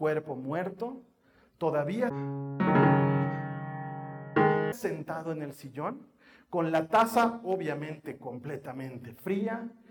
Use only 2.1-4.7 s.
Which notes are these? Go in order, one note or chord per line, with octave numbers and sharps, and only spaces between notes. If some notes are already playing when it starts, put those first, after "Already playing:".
Already playing: C#3
F#3
D#3
C#3
D#3
D#3 G#3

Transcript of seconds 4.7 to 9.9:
sentado en el sillón, con la taza obviamente completamente fría